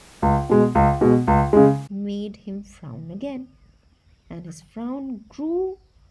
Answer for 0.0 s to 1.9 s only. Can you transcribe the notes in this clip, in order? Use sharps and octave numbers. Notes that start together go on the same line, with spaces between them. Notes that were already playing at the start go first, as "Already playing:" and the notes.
C#2
B2 G#3
C#2
B2 G#3
C#2
C#3 G#3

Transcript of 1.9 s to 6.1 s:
made him frown again, and his frown grew